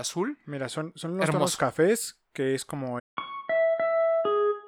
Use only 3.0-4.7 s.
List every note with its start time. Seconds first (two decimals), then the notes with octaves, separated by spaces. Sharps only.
3.18 C#6
3.49 E5
3.80 E5
4.25 G#4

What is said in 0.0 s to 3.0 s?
azul. Mira, son, son los Hermoso. tonos cafés, que es como